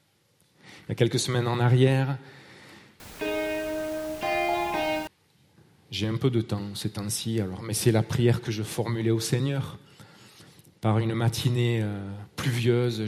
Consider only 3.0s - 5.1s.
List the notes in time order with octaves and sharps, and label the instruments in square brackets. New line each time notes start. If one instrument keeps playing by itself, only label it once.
[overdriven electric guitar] D#4 [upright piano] G#4
[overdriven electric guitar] F4 [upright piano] D#5 G5
[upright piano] F5 G#5
[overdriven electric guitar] D#4 [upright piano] G5 A#5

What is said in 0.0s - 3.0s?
Il y a quelques semaines en arrière,